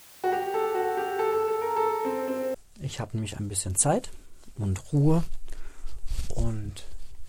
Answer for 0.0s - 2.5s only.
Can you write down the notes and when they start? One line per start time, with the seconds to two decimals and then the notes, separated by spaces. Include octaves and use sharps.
0.24 F#4
0.32 G4
0.54 A4
0.75 F#4
0.97 G4
1.19 A4
1.33 A4
1.48 A4
1.61 A#4
1.76 A4
2.05 C4
2.28 C4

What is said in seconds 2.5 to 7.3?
ich habe nämlich ein bisschen Zeit und Ruhe und